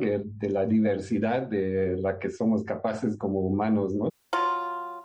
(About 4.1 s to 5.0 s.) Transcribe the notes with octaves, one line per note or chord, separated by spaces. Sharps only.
F#3 F4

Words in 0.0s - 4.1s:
De, la diversidad de la que somos capaces como humanos, ¿no?